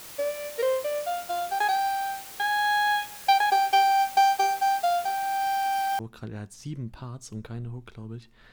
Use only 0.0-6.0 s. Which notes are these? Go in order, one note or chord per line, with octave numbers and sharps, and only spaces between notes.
D5
A#4
C5
D5
F5
F5
G5
G#5
G5
G#5
G5
G#5
G5
G5
G5
G5
G5
F5
G5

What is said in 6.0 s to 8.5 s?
auch gerade, er hat sieben Parts und keine Hook, glaube ich.